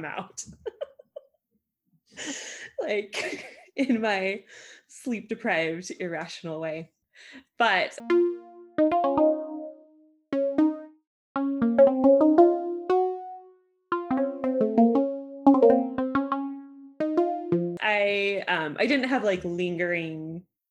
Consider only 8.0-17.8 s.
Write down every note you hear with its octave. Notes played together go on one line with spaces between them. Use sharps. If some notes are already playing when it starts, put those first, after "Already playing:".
Already playing: A#3
F4
D#4
F4
C#4
D#4
C#4
D#4
C#4
A#3
C#4
C4
C#4
D#4
F4
F#4
F4
C4
C#4
C4
A3
A#3
C#4
C#4
C4
A#3
C4
C4
C#4
C#4
D#4
F4
F3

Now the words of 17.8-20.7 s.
I, um, I didn't have like lingering